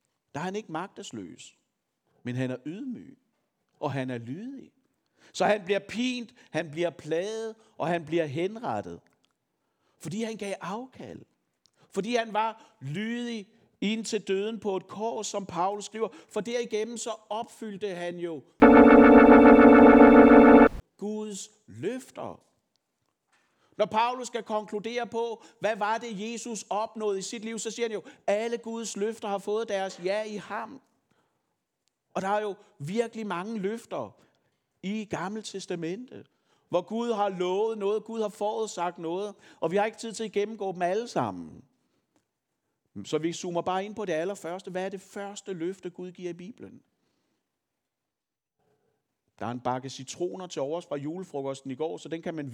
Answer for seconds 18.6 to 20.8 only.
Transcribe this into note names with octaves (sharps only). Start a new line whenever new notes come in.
A#3 B3 C#4 D4 A4